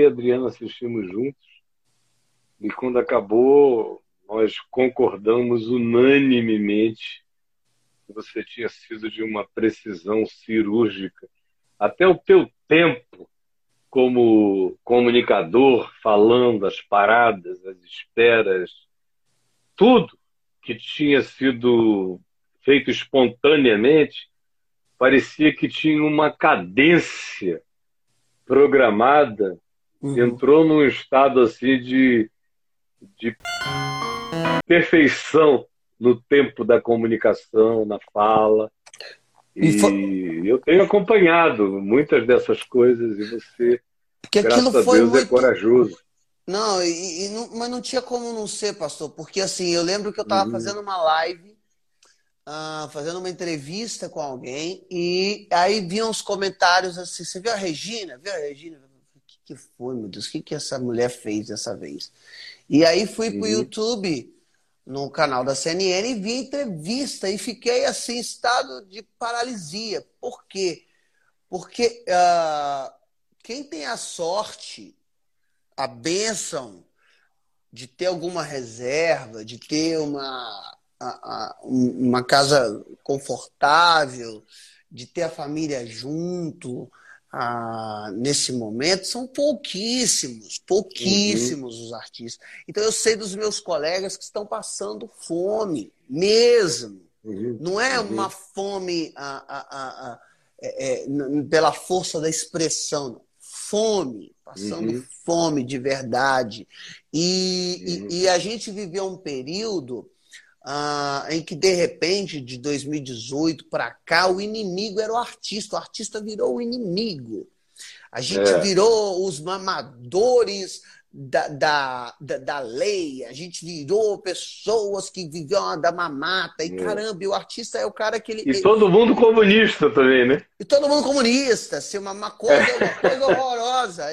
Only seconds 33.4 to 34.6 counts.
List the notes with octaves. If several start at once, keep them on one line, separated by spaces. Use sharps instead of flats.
F5 F#6
C#2 C6 F#6
A#3 C#6
E3
B3 C#4 B4 C5 D#5 F#5